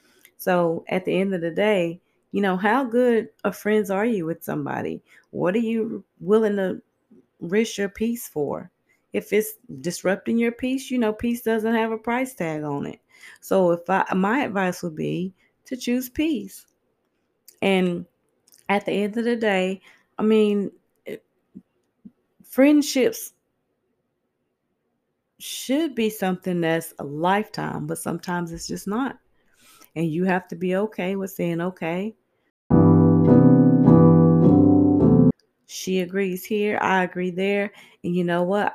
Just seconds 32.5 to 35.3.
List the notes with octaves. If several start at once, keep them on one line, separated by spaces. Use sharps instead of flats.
G2 E3 B3
C3 E3 B3 D4
G2 E3 B3
G2 D3 F#3 C4
E2 C3 F#3 A3 C4